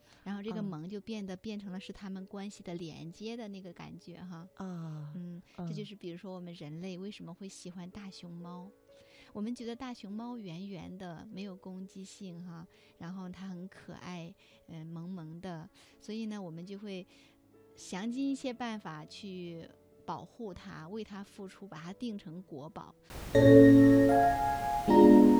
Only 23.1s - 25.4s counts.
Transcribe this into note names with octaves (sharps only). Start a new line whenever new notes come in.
A#2 C#4 A4 C#5 A#6
F5 G#5
G#3 B3 D4 F4 A#5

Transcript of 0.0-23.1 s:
然后这个啊萌就变得变成了是他们关系的连接的那个感觉哈。啊，嗯，这就嗯是比如说我们人类为什么会喜欢大熊猫？我们觉得大熊猫圆圆的，没有攻击性哈，然后它很可爱，嗯、萌萌的，所以呢，我们就会想尽一些办法去保护它，为它付出，把它定成国宝。